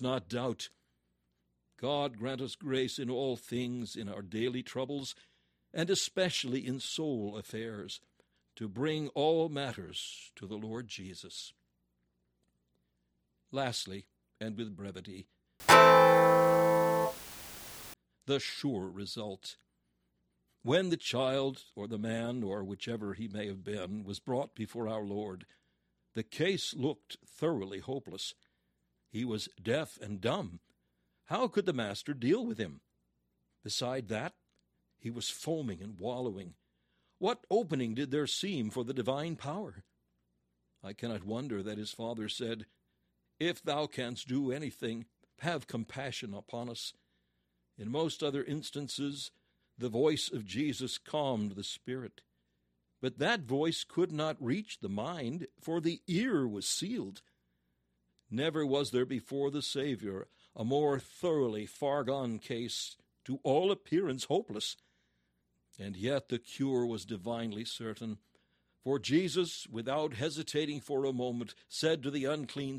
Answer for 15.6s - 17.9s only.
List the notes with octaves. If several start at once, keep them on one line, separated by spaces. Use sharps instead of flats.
E3 A3 B3 C4